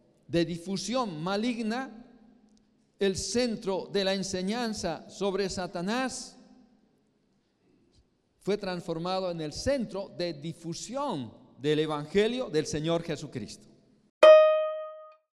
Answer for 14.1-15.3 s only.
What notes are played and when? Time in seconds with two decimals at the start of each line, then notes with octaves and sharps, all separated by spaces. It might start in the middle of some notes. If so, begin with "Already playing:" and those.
14.23 D#5